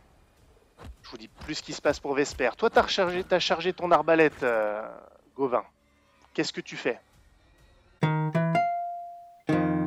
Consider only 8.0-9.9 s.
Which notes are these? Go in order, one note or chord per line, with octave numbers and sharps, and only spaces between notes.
D#3
E3
F5
F2 D#3